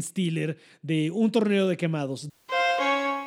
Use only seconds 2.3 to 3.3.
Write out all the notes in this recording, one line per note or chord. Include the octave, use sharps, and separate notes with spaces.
C5 F5
C#4 C#5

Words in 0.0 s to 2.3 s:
Stiller de un torneo de quemados.